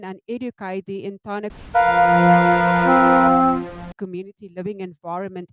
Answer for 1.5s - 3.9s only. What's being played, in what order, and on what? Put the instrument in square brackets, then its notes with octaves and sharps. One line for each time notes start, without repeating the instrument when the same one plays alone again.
[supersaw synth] F3 [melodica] A#4 B4 [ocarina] F5
[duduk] C4